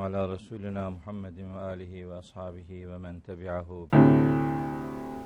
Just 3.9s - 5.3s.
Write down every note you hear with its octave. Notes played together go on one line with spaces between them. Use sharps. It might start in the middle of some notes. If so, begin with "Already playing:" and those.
D2 A2 C3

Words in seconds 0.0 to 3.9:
ala Resulina Muhammedin ve alihi ve ashabihi ve men tebi'ahu